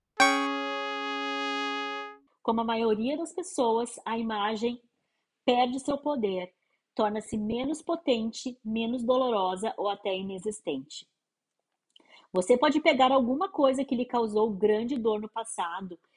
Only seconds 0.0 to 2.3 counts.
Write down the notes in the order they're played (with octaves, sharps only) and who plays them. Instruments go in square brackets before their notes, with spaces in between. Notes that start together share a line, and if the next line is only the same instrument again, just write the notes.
[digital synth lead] C#4 [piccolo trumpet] G#4 [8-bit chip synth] G5 C#6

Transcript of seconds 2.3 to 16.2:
como a maioria das pessoas, a imagem perde seu poder torna-se menos potente, menos dolorosa ou até inexistente. Você pode pegar alguma coisa que lhe causou grande dor no passado